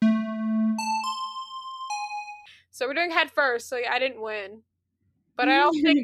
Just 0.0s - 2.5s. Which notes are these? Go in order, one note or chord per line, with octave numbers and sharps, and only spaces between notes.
A3
A5
C6
G#5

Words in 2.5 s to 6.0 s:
So we're doing head first, so I didn't win, but I also